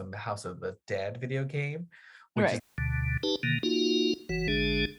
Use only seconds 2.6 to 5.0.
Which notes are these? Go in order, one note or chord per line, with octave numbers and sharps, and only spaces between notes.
D2 B2 D3
D#4 G4 B4 A5
B2 D3 D#3 A#3
A#3 D#4 F4 F#4
F#1 E3 F#4
A1 D3 G#3 D4 G#4